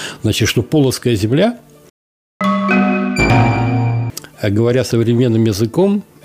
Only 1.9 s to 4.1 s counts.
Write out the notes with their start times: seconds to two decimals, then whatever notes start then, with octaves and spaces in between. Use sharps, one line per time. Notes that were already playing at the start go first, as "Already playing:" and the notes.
2.41 G3 C#6
2.69 G3 B3 F#4
3.16 A1 D7
3.30 A#2 C4 F#5 A#5